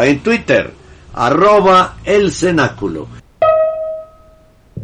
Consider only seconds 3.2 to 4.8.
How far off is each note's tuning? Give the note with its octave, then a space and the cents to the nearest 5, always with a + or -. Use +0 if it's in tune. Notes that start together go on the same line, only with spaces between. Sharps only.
D#5 +35